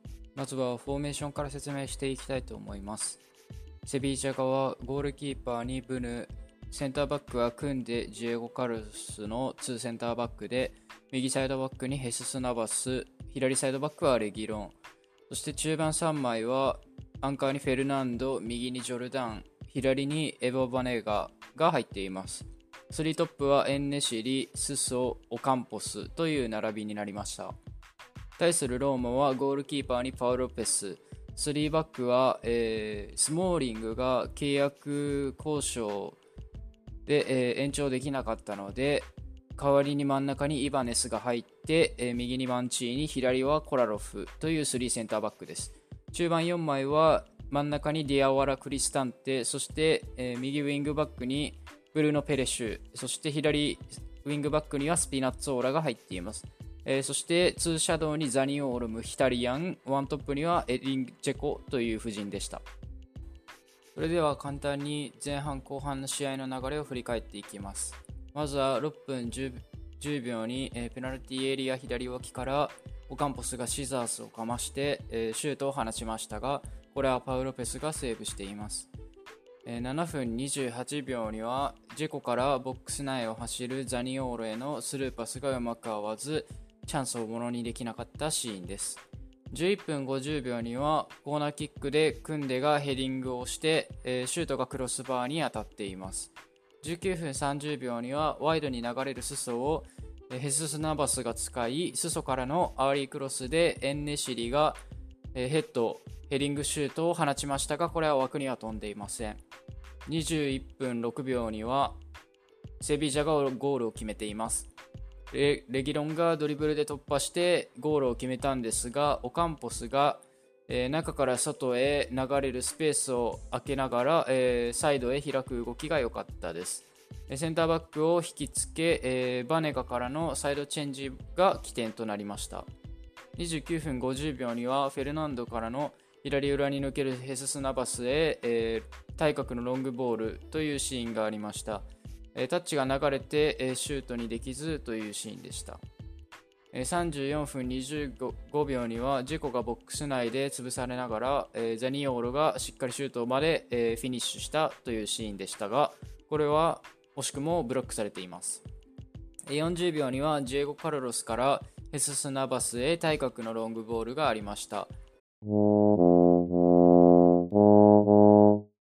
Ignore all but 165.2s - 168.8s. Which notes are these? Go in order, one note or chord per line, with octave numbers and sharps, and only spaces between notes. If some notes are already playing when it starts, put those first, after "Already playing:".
G#2
F2
F2
G#2
G#2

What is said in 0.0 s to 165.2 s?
まずはフォーメーションから説明していきたいと思います。セビージャ側ゴールキーパーにブヌ、センターバックはクンデ、ジエゴ・カルロスの2センターバックで 右サイドバックにヘスス・ナバス左サイドバックはレギロン。そして中盤3枚は アンカーにフェルナンド右にジョルダン。左にエボ・バネガが入っています。3トップはエンネシリ、スソ、オカンポスという並びになりました。対するローマはゴールキーパーにパウロ・ペス、3バックは、えー、スモーリングが契約交渉 で、えー、延長できなかったので、代わりに真ん中にイバネスが入って、えー、右にマンチーに左はコラロフという3センターバックです。中盤4枚は真ん中にディアワラ・クリスタンテ、そして、えー、右ウィングバックに ブルーノ・ペレシュ、そして左ウィングバックにはスピナッツォーラが入っています。えー、そして、ツーシャドウにザニオールム、ヒタリアン、ワントップにはエリン・チェコという布陣でした。それでは簡単に前半後半の試合の流れを振り返っていきます。まずは6分 10, 10秒に、えー、ペナルティエリア左脇から オカンポスがシザースをかまして、えー、シュートを放ちましたが、これはパウロペスがセーブしています。7分28秒にはジェコからボックス内を走るザニオーロへのスルーパスがうまく合わず チャンスをものにできなかったシーンです。11分50秒にはコーナーキックでクンデがヘディングをして、シュートがクロスバーに当たっています。19分30秒にはワイドに流れるスソを ヘススナバスが使い、スソからのアーリークロスでエンネシリがヘッド、ヘディングシュートを放ちましたが、これは枠には飛んでいません。21分6秒には、セビージャがゴールを決めています。レギロンがドリブルで突破してゴールを決めたんですが、オカンポスが、えー、中から外へ流れるスペースを空けながら、えー、サイドへ開く動きが良かったです。センターバックを引きつけ、えー、バネガからのサイドチェンジが起点となりました。29分50秒にはフェルナンドからの 左裏に抜けるヘスス・ナバスへ、えー、対角のロングボールというシーンがありました。えー、タッチが流れて、えー、シュートにできずというシーンでした。えー、34分25秒にはジェコがボックス内で潰されながら、え、ザニオーロがしっかりシュートまで、え、フィニッシュしたというシーンでしたが、これは惜しくもブロックされています。40秒にはジェゴ・カルロスから ヘススナバスへ対角のロングボールがありました。